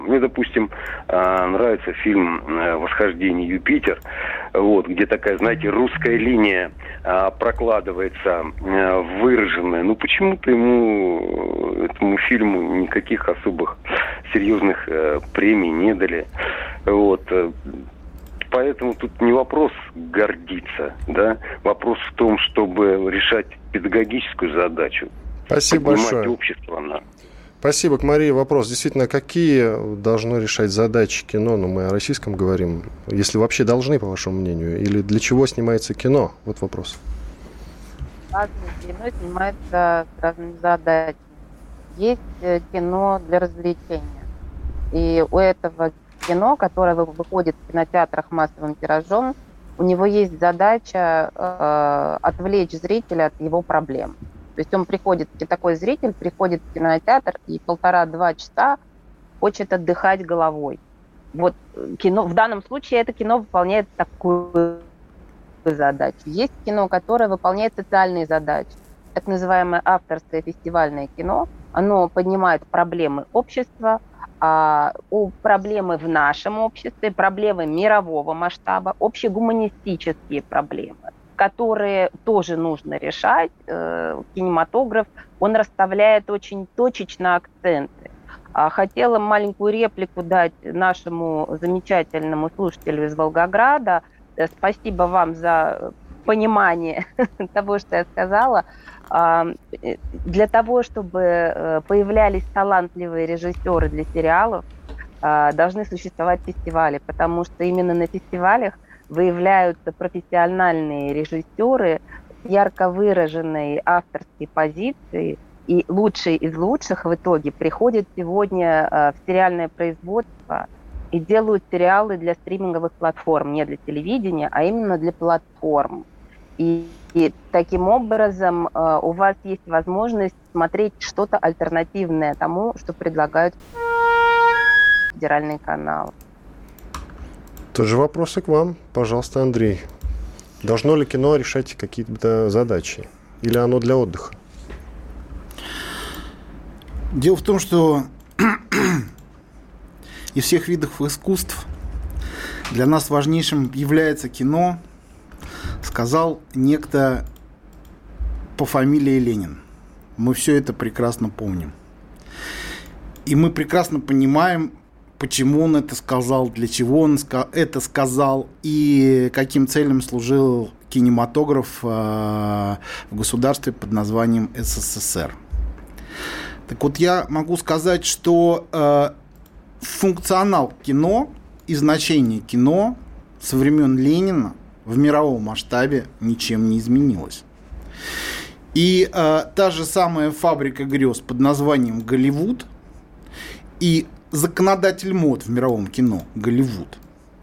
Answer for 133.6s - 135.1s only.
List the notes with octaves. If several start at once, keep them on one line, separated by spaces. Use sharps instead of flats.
A#4
G#6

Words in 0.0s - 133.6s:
Мне, допустим, а, нравится фильм э, «Восхождение Юпитер», вот, где такая, знаете, русская линия а, прокладывается а, выраженная. Ну, почему-то ему, этому фильму никаких особых серьезных а, премий не дали. Вот. Э, поэтому тут не вопрос гордиться, да, вопрос в том, чтобы решать педагогическую задачу. Спасибо большое. общество на Спасибо. К Марии вопрос. Действительно, какие должно решать задачи кино? Ну, мы о российском говорим. Если вообще должны, по вашему мнению? Или для чего снимается кино? Вот вопрос. Разное кино снимается с разными задачами. Есть э, кино для развлечения. И у этого кино, которое выходит в кинотеатрах массовым тиражом, у него есть задача э, отвлечь зрителя от его проблем. То есть он приходит, такой зритель приходит в кинотеатр и полтора-два часа хочет отдыхать головой. Вот кино, в данном случае это кино выполняет такую задачу. Есть кино, которое выполняет социальные задачи. Так называемое авторское фестивальное кино. Оно поднимает проблемы общества, у проблемы в нашем обществе, проблемы мирового масштаба, общегуманистические проблемы, которые тоже нужно решать. Э, кинематограф, он расставляет очень точечно акценты. А хотела маленькую реплику дать нашему замечательному слушателю из Волгограда. Э, спасибо вам за понимание того, что я сказала. Э, для того, чтобы э, появлялись талантливые режиссеры для сериалов, а, должны существовать фестивали, потому что именно на фестивалях выявляются профессиональные режиссеры ярко выраженной авторской позиции, и лучшие из лучших в итоге приходят сегодня э, в сериальное производство и делают сериалы для стриминговых платформ, не для телевидения, а именно для платформ. И, и таким образом э, у вас есть возможность смотреть что-то альтернативное тому, что предлагают